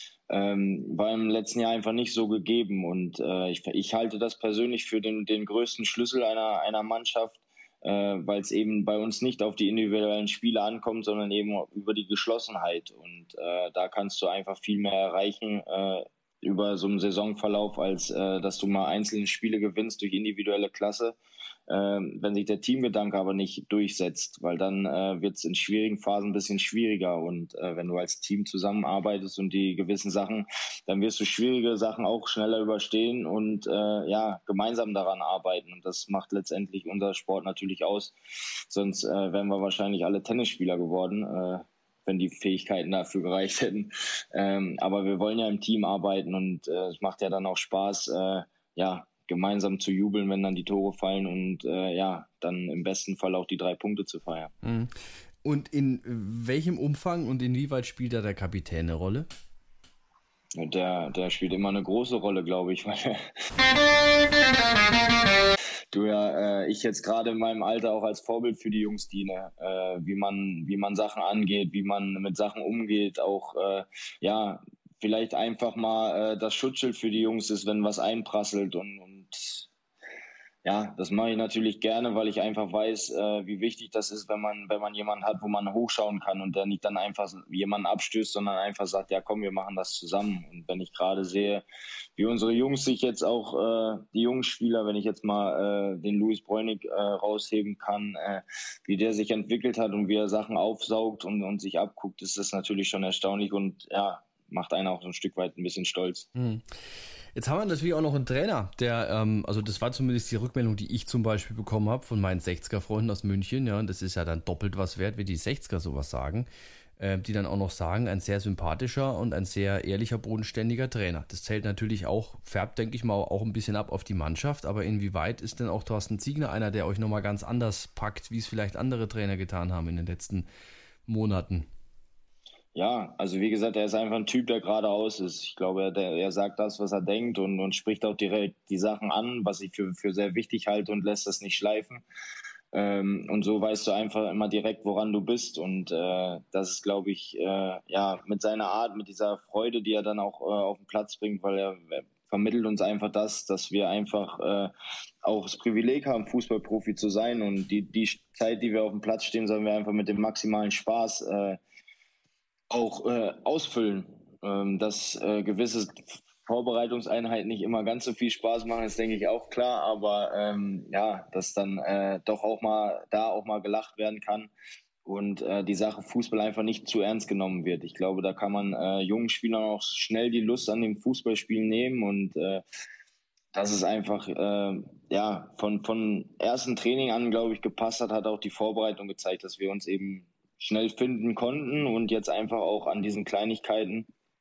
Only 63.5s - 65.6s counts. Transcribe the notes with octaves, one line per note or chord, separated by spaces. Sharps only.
C4
D4
D4
C4
C4
A#3
G#3
A#3
A#3
G3